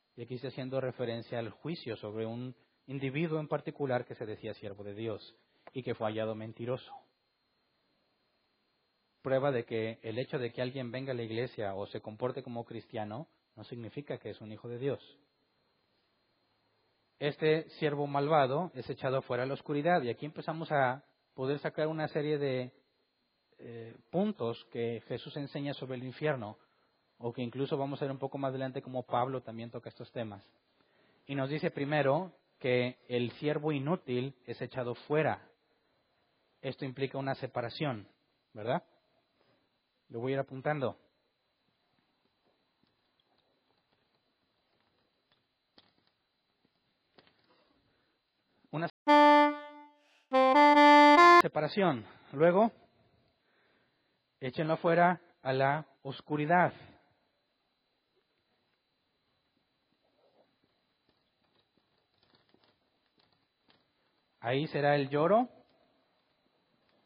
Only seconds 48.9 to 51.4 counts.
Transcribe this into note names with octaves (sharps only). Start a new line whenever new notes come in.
D4
C4
D4
D4
F4